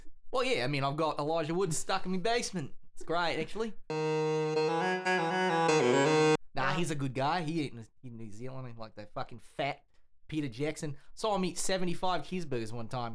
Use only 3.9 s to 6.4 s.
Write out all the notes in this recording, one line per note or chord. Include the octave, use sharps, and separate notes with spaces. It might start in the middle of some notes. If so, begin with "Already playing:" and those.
Already playing: D#3
D#3
E3
F#3
F#3
E3
F#3
E3
D#3
B2
C#3
D#3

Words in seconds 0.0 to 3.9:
Well, yeah. I mean, I've got Elijah Wood stuck in my basement. It's great, actually.